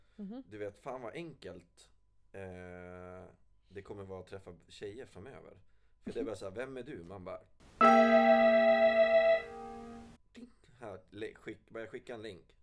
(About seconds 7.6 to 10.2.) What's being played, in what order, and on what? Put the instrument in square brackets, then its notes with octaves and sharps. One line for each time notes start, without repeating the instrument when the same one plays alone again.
[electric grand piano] A#3 G#4 G5 [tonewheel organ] E5 [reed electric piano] E6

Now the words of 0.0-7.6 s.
Mhm. Du vet, fan vad enkelt eh, det kommer vara att träffa tjejer framöver. För det är bara såhär, vem är du? Man bara,